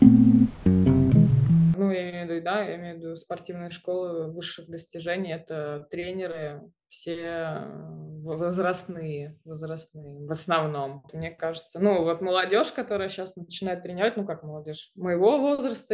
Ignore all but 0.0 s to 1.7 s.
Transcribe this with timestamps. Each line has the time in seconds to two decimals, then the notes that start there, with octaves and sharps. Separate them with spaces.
0.02 A#2 A3 B3 C4
0.66 F#2
0.86 F#1 C3
1.12 B2 D#3 E3 G#3
1.27 A#2 C#3
1.49 E3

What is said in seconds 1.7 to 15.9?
ну, я имею в виду, да, я имею в виду спортивные школы высших достижений, это тренеры, все э, возрастные, возрастные в основном. Мне кажется, ну вот молодежь, которая сейчас начинает тренировать, ну как молодежь, моего возраста